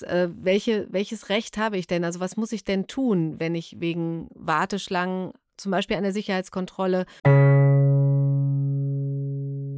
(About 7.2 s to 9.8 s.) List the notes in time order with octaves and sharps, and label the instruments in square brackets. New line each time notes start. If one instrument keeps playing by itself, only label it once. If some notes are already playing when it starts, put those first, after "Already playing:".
[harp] C#3 B6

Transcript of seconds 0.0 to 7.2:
Äh, welche, welches Recht habe ich denn? Also was muss ich denn tun, wenn ich wegen Warteschlangen zum Beispiel an der Sicherheitskontrolle